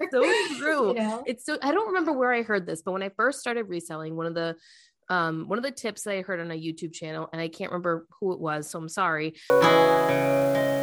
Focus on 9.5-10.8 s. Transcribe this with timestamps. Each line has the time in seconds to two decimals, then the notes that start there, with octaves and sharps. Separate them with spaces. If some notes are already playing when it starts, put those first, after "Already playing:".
Already playing: C#3 F#4 B4
9.61 E3 G#3 E4 G#4
10.09 C#3
10.55 G#3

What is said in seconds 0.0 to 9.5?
So true. you know It's so I don't remember where I heard this, but when I first started reselling, one of the um one of the tips that I heard on a YouTube channel, and I can't remember who it was, so I'm sorry,